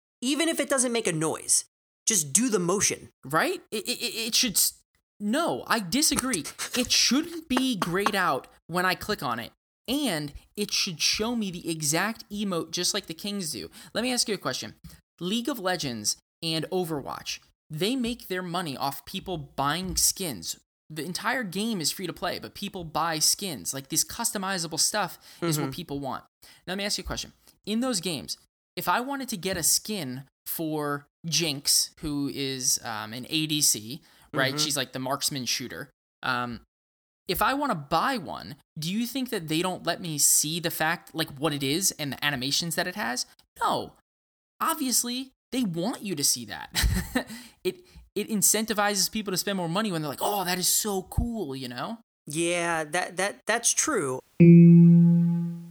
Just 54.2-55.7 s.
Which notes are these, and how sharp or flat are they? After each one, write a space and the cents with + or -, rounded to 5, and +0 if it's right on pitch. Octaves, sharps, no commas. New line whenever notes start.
F3 -45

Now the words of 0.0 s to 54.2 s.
even if it doesn't make a noise, just do the motion. right? It, it, it should. No, I disagree. it shouldn't be grayed out when I click on it. And it should show me the exact emote just like the Kings do. Let me ask you a question League of Legends and Overwatch, they make their money off people buying skins. The entire game is free to play, but people buy skins. Like this customizable stuff is what mm-hmm. people want. Now, let me ask you a question. In those games, if I wanted to get a skin for Jinx, who is um, an ADC, right? She's like the marksman shooter. Um, if I want to buy one, do you think that they don't let me see the fact, like what it is and the animations that it has? No. Obviously, they want you to see that. it it incentivizes people to spend more money when they're like, "Oh, that is so cool," you know? Yeah, that that that's true.